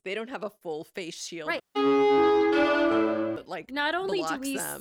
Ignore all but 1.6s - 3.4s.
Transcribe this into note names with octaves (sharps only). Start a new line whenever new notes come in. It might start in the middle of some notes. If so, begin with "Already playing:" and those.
C#4 G#4
E4
D4 E4
A2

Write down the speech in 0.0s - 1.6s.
They don't have a full face shield right.